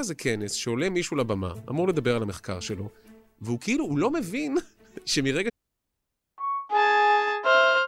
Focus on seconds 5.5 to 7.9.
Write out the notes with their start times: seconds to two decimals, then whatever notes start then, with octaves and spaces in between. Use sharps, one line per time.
6.40 C#6
6.72 G#4 G#5 A5
7.45 C5 E5 F6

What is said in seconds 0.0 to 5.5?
איזה כנס שעולה מישהו לבמה, אמור לדבר על המחקר שלו, והוא כאילו, הוא לא מבין שמרגע